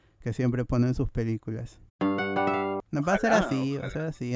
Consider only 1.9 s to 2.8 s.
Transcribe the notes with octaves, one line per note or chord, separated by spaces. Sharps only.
G2 F5
F#5
G3 F#5
E5
F5